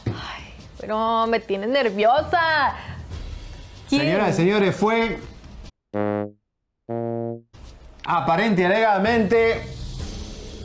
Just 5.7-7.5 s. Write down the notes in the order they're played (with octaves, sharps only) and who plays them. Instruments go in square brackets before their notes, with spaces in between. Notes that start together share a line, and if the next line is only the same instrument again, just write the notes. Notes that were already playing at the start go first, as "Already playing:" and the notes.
[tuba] G#2
A#2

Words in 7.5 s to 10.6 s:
aparente y alegadamente